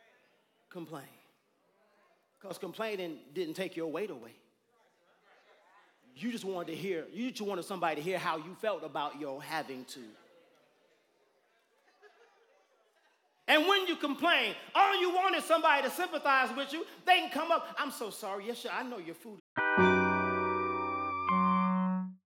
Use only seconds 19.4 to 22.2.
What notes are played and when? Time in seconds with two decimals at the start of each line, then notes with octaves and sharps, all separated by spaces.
19.57 D#4 G4 B4
19.77 F#2 D6
21.29 F#3 C6